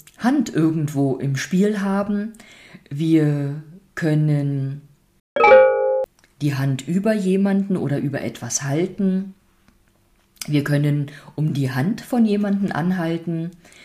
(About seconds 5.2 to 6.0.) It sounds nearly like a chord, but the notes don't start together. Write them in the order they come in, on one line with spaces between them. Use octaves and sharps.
D5 A#4 G#5 G#4 C5